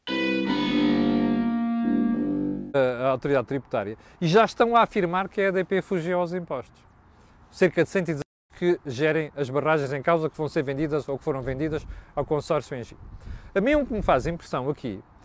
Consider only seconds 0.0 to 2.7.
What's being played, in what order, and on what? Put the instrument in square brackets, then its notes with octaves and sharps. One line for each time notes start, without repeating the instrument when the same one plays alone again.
[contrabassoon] C2 [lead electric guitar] B4
[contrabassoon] G1 [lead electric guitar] A#3 B5
[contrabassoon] G1
E1
G1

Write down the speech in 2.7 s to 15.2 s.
a Autoridade Tributária e já estão a afirmar que a EDP fugiu aos impostos. Cerca de 110 que gerem as barragens em causa que vão ser vendidas ou que foram vendidas ao consórcio Engie. A mim o que me faz impressão aqui